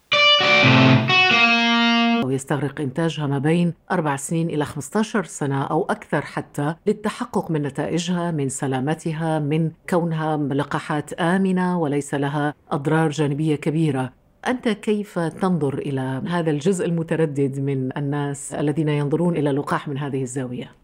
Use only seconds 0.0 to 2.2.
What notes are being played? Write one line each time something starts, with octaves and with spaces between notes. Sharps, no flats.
D5
F#4 D5
A2 C3
F#4
A#3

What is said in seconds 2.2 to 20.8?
أو يستغرق إنتاجها ما بين أربع سنين إلى 15 سنة أو أكثر حتى للتحقق من نتائجها من سلامتها من كونها لقاحات آمنة وليس لها أضرار جانبية كبيرة. أنت كيف تنظر إلى هذا الجزء المتردد من الناس الذين ينظرون إلى اللقاح من هذه الزاوية؟